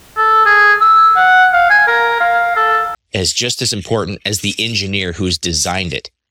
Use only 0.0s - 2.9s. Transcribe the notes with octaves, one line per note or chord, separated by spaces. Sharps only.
A4
G#4
E6
F#5
F5
G#5
A#4
F5
A4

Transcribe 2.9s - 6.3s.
is just as important as the engineer who's designed it